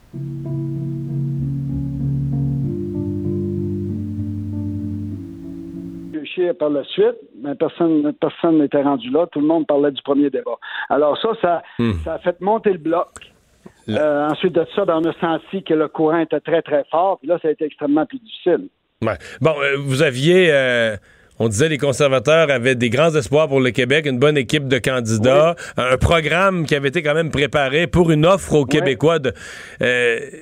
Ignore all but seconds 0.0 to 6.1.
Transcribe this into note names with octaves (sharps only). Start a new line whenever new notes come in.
C#3 F3 A#3 E4
C#3 F3 A#3 E4
C#3 F3 A#3 E4
C#3 F3 A#3 E4
C#2 C#3 F3 A#3 C#4
C#2 C#3 F3 A#3 C#4
C#2 C#3 F3 A#3 C#4
C#2 C#3 F3 A#3 C#4
G2 D3 G3 D4 F4
G2 D3 G3 D4 F4
G2 D3 G3 D4 F4
G2 D3 G3 D4 F4
G2 F3 A3 D4
G2 F3 A3 D4
G2 F3 A3 D4
G2 F3 A3 D4
F3 C#4 E4
F3 C#4 E4
F3 C#4 E4